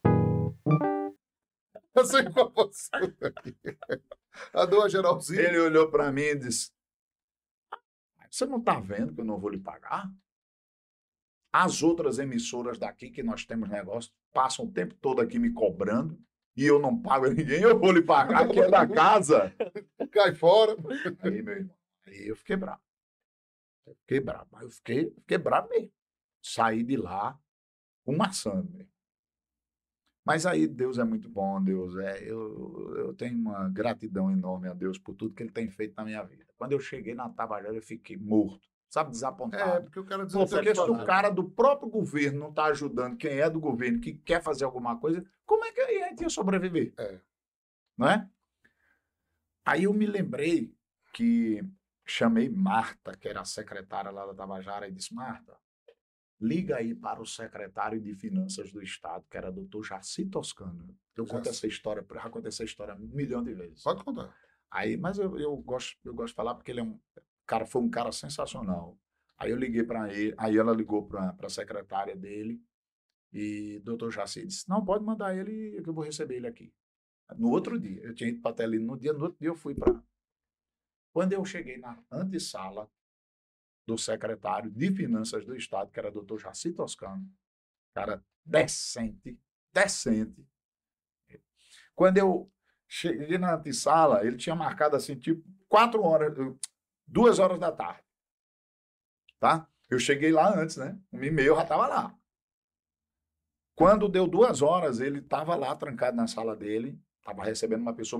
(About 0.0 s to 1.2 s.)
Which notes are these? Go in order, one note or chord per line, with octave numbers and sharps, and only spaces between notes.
F#2 A#2 D#3 G#4 B4
D3 D#3 F3 D6
D4 G4